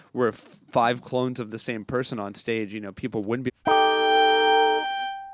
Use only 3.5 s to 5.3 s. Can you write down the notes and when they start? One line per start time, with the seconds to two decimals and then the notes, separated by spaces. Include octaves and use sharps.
3.67 D#4 G4 A4 G5